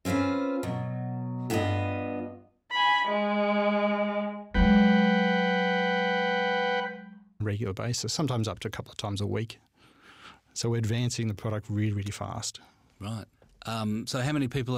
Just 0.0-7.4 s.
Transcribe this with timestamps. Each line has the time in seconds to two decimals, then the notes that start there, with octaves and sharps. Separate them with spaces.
0.05 C4 C#4 F4 B4 C5
0.63 B2 F#3
1.50 G2 B3 F4 G#4 D#5
2.71 G#5 B5
3.05 G#3
4.55 F#3 G#3 B4 F#5 G5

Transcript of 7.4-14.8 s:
a regular basis, sometimes up to a couple of times a week. So we're advancing the product really, really fast. Right. Um, so, how many people